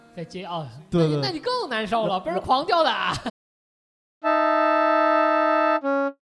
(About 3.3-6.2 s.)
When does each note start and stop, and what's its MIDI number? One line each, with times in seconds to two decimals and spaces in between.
4.24 5.76 63
4.24 5.76 76
4.24 5.76 81
5.83 6.07 61